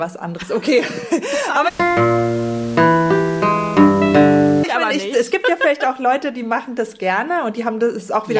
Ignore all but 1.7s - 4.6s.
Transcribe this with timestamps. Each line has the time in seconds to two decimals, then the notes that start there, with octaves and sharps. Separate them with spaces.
1.79 F4
1.97 A#2
2.77 E3
3.10 G4
3.42 G#3
3.77 G2
4.02 E5
4.14 D3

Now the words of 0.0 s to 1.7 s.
was anderes. Okay. aber